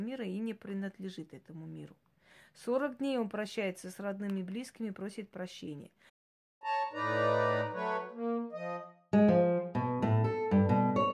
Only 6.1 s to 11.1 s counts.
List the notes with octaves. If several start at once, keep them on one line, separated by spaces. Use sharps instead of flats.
C#5 A5 A#5
A2 D#4 B4 D5 A#5
F#3 A3 B4 C#5
A#3
F3 D#5
G#3
F3
B2
A2
A4
G2
B2
C#5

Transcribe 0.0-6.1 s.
мира и не принадлежит этому миру. Сорок дней он прощается с родными и близкими, просит прощения.